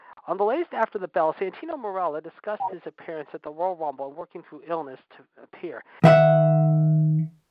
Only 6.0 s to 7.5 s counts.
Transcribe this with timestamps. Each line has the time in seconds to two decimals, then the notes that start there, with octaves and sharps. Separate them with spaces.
6.04 D#3 E5 F#5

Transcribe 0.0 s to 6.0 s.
on the latest After the Bell, Santino Marella discussed his appearance at the Royal Rumble and working through illness to appear.